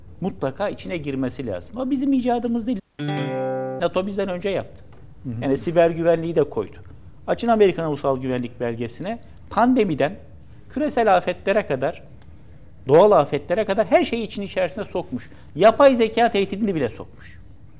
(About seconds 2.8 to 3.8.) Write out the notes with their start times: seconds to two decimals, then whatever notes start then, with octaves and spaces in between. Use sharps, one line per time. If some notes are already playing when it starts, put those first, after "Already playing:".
2.99 D3
3.08 G3
3.17 C3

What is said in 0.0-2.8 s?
mutlaka içine girmesi lazım. Ama bizim icadımız değil.